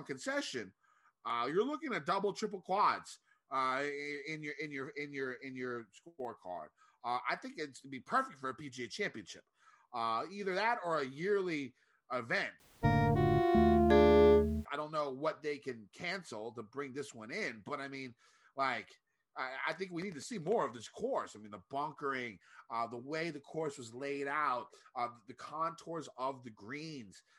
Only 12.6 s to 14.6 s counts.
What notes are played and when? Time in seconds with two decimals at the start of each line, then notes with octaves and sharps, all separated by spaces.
12.83 F#1 A2 D3 A#3 A#4
13.16 F4 F#4
13.54 D#2 A3
13.90 D4 G#4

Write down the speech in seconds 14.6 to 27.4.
I don't know what they can cancel to bring this one in, but I mean, like. I I think we need to see more of this course. I mean, the bunkering, uh, the way the course was laid out, uh, the contours of the greens.